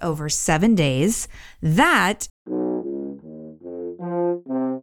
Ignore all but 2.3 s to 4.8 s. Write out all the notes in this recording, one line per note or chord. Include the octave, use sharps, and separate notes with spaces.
B1
C#2
D#2
F2
F3
C3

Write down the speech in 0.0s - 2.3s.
over seven days that,